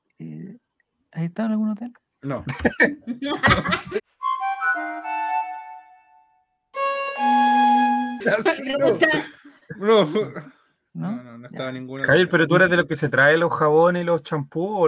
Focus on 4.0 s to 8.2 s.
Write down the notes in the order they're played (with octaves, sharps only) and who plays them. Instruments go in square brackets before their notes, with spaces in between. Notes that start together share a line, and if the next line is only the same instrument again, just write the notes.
[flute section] C6 C#6
G5
E6 F#6
D#4 F5
F#5 A5
[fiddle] C#5
[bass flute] B3 [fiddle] G#5